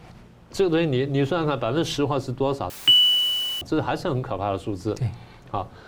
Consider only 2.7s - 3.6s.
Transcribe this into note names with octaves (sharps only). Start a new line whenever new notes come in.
F#7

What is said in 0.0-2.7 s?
这个东西你你算算看，百分之十话是多少？